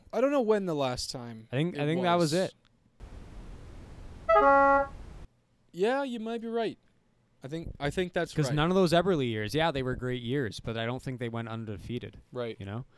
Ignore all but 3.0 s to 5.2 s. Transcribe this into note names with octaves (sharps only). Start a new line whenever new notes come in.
E5
G#4
C#4